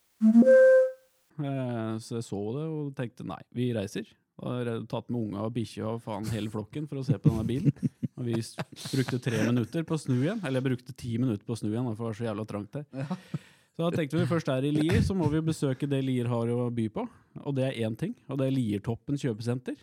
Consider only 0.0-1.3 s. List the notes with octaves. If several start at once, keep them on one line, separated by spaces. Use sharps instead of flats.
A3
A#3
C5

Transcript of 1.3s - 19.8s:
Eh, så jeg så det og tenkte nei, vi reiser. Har tatt med unga og bikkja og faen hele flokken for å se på denne bilen. Og vi brukte tre minutter på å snu igjen. Eller jeg brukte ti minutter på å snu igjen, for det var så jævla trangt der. Så da tenkte vi først er i Lier, så må vi besøke det Lier har å by på. Og det er én ting, og det er Liertoppen kjøpesenter.